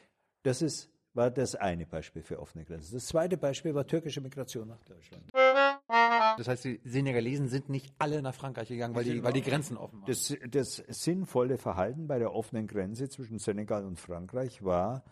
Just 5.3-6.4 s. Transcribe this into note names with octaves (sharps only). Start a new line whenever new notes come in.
C4
C#4
A#3
A#3
A3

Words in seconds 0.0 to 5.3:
Das ist war das eine Beispiel für offene Grenzen. Das zweite Beispiel war türkische Migration nach Deutschland.